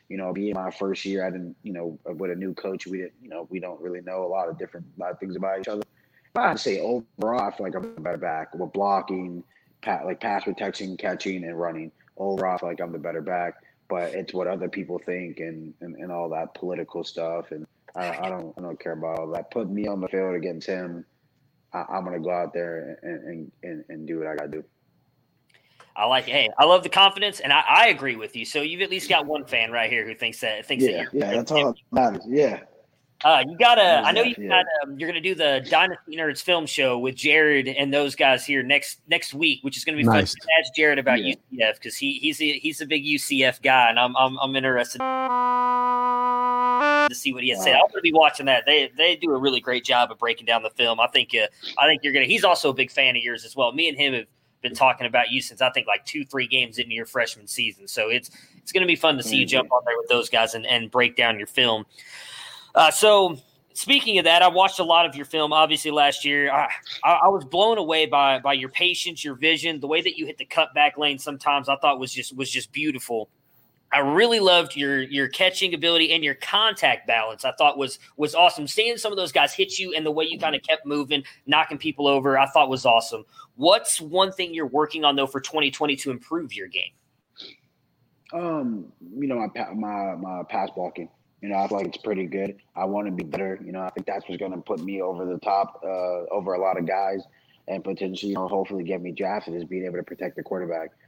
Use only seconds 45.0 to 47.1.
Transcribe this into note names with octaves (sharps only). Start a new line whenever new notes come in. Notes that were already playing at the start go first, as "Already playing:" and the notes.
Already playing: C4
B3
D4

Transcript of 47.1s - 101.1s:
to see what he has to say. I'm to be watching that. They they do a really great job of breaking down the film. I think uh, I think you're to. He's also a big fan of yours as well. Me and him have been talking about you since I think like two three games into your freshman season. So it's it's going to be fun to see you Mhm. jump on there with those guys and, and break down your film. Uh, so speaking of that, I watched a lot of your film. Obviously, last year, I, I, was blown away by by your patience, your vision, the way that you hit the cutback lane. Sometimes I thought was just was just beautiful. I really loved your your catching ability and your contact balance. I thought was was awesome. Seeing some of those guys hit you and the way you kind of kept moving, knocking people over, I thought was awesome. What's one thing you're working on though for 2020 to improve your game? Um, you know, my my my pass blocking. You know, I feel like it's pretty good. I want to be better. You know, I think that's what's going to put me over the top, uh, over a lot of guys, and potentially, you know, hopefully get me drafted is being able to protect the quarterback,